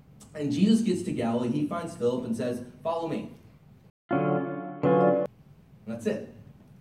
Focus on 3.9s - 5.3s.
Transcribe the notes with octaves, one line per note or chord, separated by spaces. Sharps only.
D3 F#3 C#4 F4
D3 F#3 C#4 F4 B4
D5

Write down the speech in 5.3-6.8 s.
And that's it.